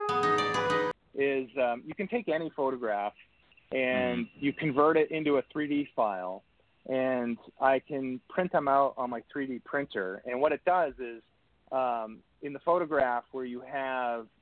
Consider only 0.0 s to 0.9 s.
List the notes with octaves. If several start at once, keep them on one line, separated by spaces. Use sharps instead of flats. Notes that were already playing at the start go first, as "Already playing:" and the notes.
Already playing: G#4
B3
D#4
D5
G#4 B4
D#4